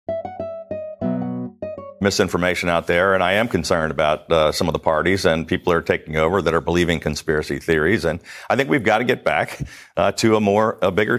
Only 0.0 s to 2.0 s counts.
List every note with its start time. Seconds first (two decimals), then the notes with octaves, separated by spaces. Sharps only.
0.09 E5
0.25 F#5
0.40 E5
0.71 D#5
1.01 B2 F#3 B3 E5
1.22 F#5
1.62 D#5
1.78 C#5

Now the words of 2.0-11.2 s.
misinformation out there, and I am concerned about uh, some of the parties and people are taking over that are believing conspiracy theories. And I think we've got to get back uh, to a more, a bigger